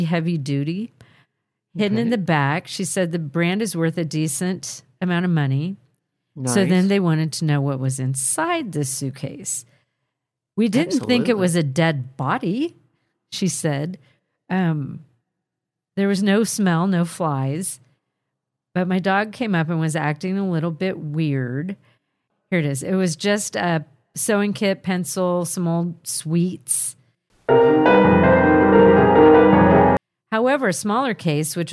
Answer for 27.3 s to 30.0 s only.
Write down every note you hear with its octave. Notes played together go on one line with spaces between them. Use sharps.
C3 A#4
D#3
G3 B4
F2
C3 C5
D#3
G3
A#4
F2
G4
C3 G#4
D#3 A#4
G3 B4
F2 C#5
C3 G#4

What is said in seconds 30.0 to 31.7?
However, a smaller case, which